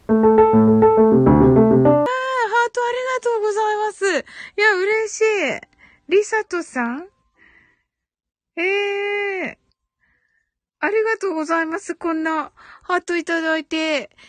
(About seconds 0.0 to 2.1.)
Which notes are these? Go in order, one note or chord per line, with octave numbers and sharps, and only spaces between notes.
A3
A4
A4
A2
A4
A4
A3
C3
D2
C3
A3
C3
D4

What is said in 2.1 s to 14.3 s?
トありがとうございます。いや、嬉しい。りさとさん？ええー。ありがとうございます。こんな、ハートいただいて。